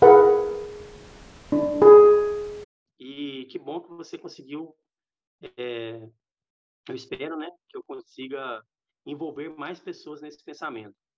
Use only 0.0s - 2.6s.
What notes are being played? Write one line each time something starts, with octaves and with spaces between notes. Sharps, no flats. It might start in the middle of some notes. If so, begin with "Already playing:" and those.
G#4 A#4 B4 F#5
D4
G#4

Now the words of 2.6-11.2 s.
E que bom que você conseguiu. É, eu espero, né, que eu consiga envolver mais pessoas nesse pensamento.